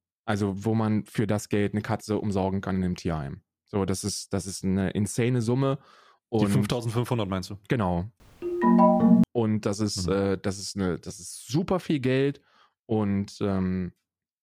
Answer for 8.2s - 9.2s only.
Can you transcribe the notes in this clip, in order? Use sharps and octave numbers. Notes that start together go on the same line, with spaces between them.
F4
F#3 A#3 B5 A#6
D#5 G5 B5
C3 F3 F#3 A3 A#3